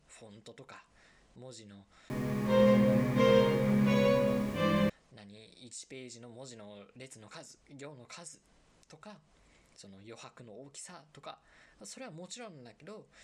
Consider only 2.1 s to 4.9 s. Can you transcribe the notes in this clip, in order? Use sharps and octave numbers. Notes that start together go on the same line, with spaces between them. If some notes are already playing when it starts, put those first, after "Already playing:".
Already playing: C#2 B2 G#3
A#4 C5
A#4 C5
B4 C#5
G2 E3 G#3 C5 D5